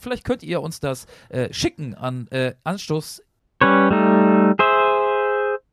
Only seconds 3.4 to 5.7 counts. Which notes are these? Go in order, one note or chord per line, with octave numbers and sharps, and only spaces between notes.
G3 C#4 B4 C#5
G3 A3 D#4
G#4 C5 E5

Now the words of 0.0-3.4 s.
Vielleicht könnt ihr uns das äh, schicken an äh, Anstoß